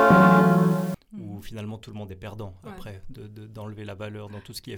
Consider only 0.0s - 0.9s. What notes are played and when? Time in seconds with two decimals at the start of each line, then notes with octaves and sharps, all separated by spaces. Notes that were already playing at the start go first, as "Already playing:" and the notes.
Already playing: A3 C#4 F4
0.10 E3 F#3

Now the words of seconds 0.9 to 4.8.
où mhm. finalement tout le monde est perdant après d'enlever la valeur dans tout ce qui est